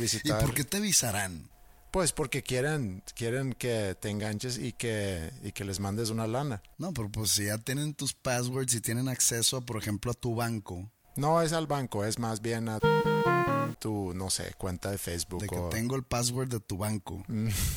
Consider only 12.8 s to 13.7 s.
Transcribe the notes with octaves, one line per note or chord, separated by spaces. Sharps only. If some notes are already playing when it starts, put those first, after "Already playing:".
D#3 G#3 A#4
D#3 G#3 A#4
C#3 F3 F4
A#2 D#3 C#4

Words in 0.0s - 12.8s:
¿Y visitar. por qué te avisarán? Pues porque quieren, quieren que te enganches y que, y que les mandes una lana. No, pero pues si ya tienen tus passwords y tienen acceso, por ejemplo, a tu banco, No es al banco, es más bien a